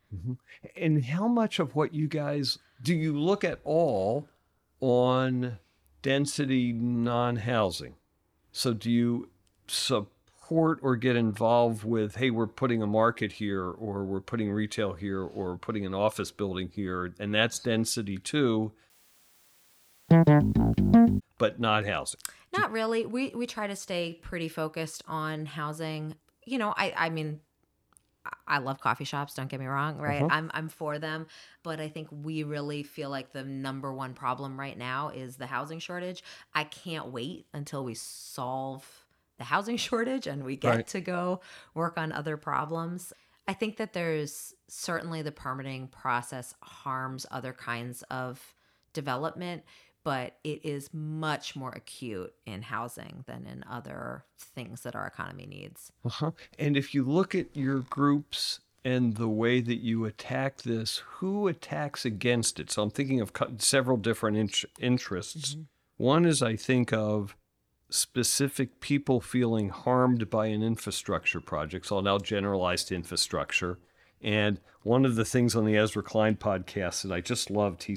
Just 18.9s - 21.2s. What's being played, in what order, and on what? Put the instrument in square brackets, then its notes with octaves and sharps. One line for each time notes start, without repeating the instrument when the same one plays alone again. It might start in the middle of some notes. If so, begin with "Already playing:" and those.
[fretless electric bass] E3
D3
G#1
A1
G1
A#3
G1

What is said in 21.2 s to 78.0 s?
but not housing Not really. We we try to stay pretty focused on housing. You know, I I mean I- love coffee shops, don't get me wrong, right? Uh-huh. I'm I'm for them, but I think we really feel like the number one problem right now is the housing shortage. I can't wait until we solve the housing shortage and we get Right. to go work on other problems. I think that there's certainly the permitting process harms other kinds of development, but it is much more acute in housing than in other things that our economy needs. Uh-huh. And if you look at your groups and the way that you attack this, who attacks against it? So I'm thinking of several different int- interests. One is I think of specific people feeling harmed by an infrastructure project. So I'll now generalize to infrastructure. And one of the things on the Ezra Klein podcast that I just loved, he